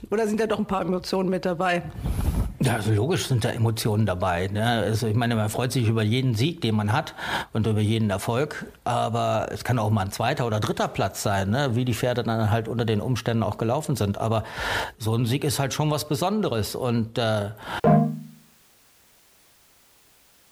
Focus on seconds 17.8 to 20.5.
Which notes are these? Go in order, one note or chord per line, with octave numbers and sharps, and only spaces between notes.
D#3 G#3 A#3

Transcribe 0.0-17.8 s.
Oder sind da doch ein paar Emotionen mit dabei? Ja, also logisch sind da Emotionen dabei. Ne? Also ich meine, man freut sich über jeden Sieg, den man hat und über jeden Erfolg. Aber es kann auch mal ein zweiter oder dritter Platz sein, ne? wie die Pferde dann halt unter den Umständen auch gelaufen sind. Aber so ein Sieg ist halt schon was Besonderes und äh,